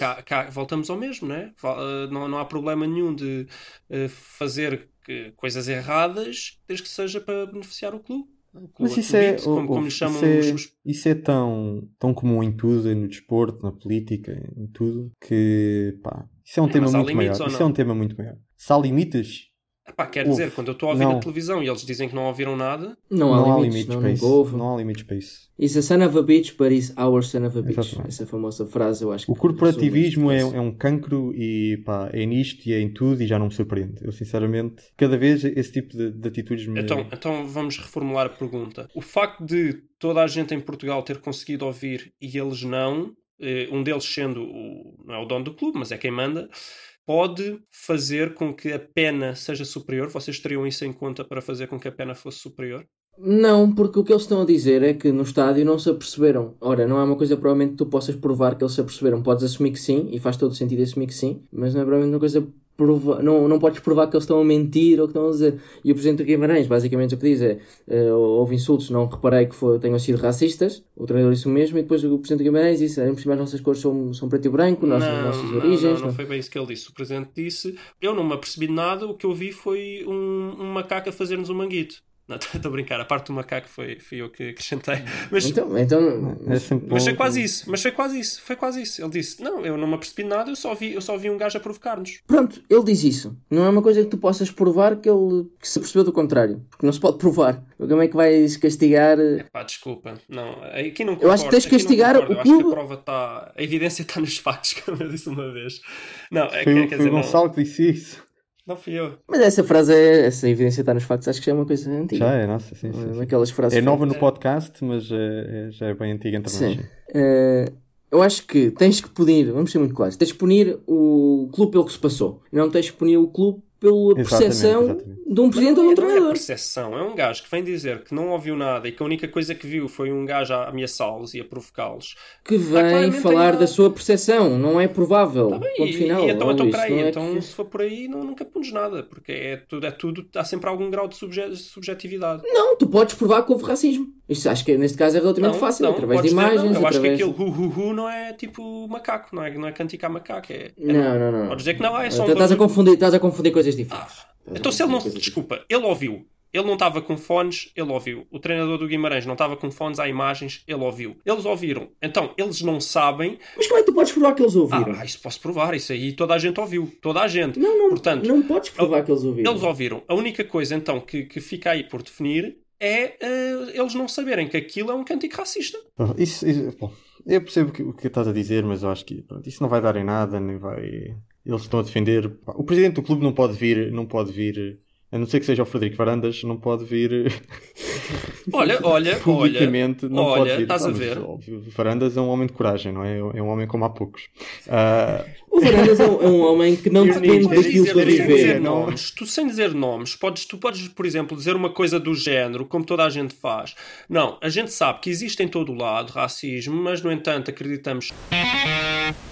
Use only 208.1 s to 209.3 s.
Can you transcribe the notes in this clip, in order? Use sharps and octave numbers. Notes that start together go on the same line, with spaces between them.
F3
B3
C#4
D#3